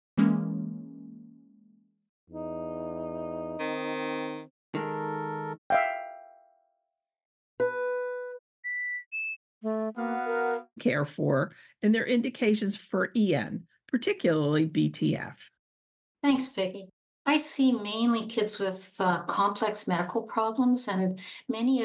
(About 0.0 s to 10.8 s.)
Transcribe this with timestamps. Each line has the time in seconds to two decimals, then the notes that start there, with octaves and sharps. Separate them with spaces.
0.18 E3 G#3 A#3 C#4
2.30 E2 D#4
3.60 D#3 C4
4.75 D#3 G#3 A4 A#4
5.70 E5 F5 G5
7.60 B4
8.64 B6
9.12 E7
9.63 A3
9.96 A#3 B3 F#4 F5
10.26 A#4